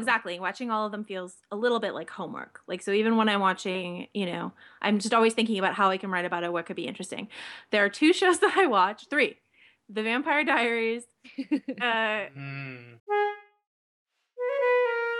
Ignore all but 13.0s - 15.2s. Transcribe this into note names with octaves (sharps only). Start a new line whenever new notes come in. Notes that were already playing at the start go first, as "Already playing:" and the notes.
G#4
B4
C#5
B4
A#4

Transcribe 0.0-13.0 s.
exactly. Watching all of them feels a little bit like homework. Like so, even when I'm watching, you know, I'm just always thinking about how I can write about it, what could be interesting. There are two shows that I watch. Three: The Vampire Diaries, uh, Hmm.